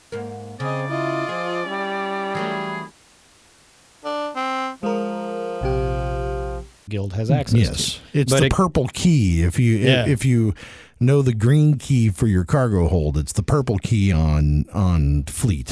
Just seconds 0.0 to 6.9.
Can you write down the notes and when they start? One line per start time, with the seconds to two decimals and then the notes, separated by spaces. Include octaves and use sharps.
0.12 G#2 A#3
0.60 C#3 C4 G#4 D5 D#5
0.89 E4 F4 D#5
1.29 F3 G#4
1.67 G3 C#4 E4
2.35 E3 F#3 A3 G#4
4.05 D4
4.36 C4
4.83 F3 G#3 A#4
5.61 A#1 C3 G4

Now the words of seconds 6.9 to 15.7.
guild has access Yes. to. It's But the it- purple key. If you Yeah. if you know the green key for your cargo hold, it's the purple key on on fleet.